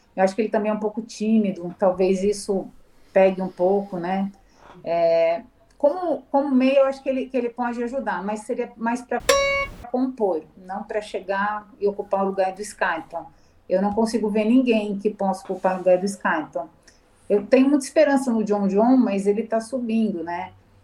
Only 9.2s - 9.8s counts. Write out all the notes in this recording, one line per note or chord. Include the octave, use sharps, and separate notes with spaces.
C#5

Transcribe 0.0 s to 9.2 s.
Eu acho que ele também é um pouco tímido, talvez isso pegue um pouco, né, é, como, como meio, eu acho que ele, que ele pode ajudar, mas seria mais para